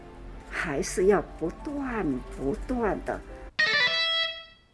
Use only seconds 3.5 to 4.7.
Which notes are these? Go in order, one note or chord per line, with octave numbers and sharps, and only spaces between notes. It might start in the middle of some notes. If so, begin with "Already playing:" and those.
D#5
A4
D5
B4
E5